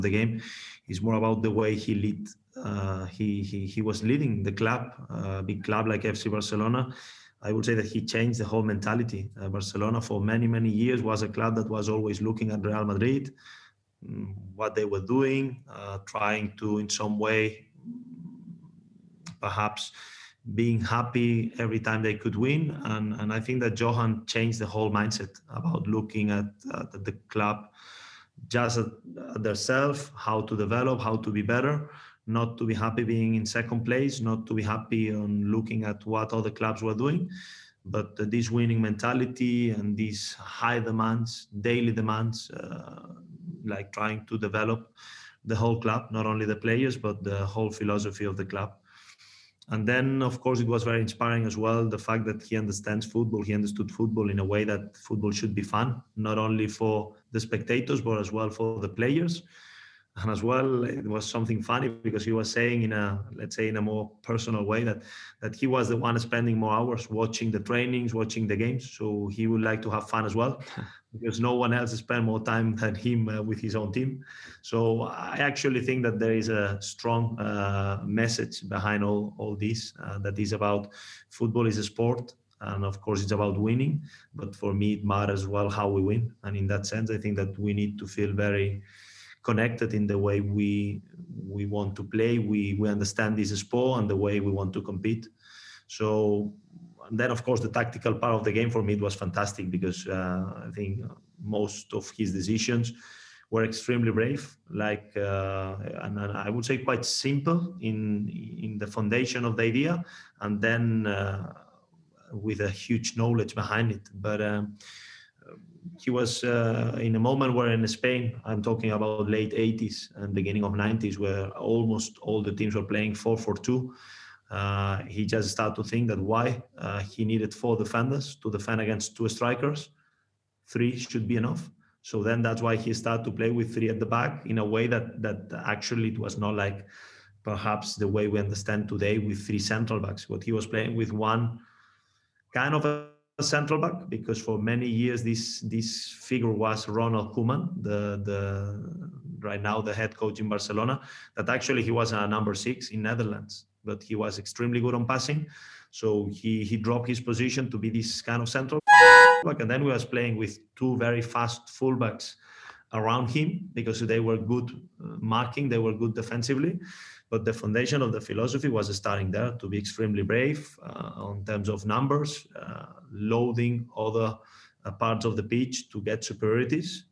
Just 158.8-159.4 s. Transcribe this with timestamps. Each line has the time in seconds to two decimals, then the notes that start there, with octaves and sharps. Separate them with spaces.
158.88 G#5
158.93 B5
158.97 A#5
159.01 B4